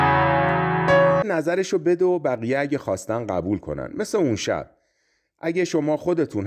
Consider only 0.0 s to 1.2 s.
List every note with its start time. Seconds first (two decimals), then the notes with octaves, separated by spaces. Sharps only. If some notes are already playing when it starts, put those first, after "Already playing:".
Already playing: E2 C#3 F#3
0.88 C#5